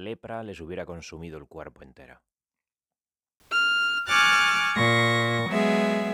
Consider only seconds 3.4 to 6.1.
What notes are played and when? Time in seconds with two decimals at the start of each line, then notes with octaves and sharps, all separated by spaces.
3.50 F6
4.07 G#5 C#6 D6 F6 F#6 A6
4.74 A#2 C#6 A#6
5.49 F#3 G#3 B3 G#4 E5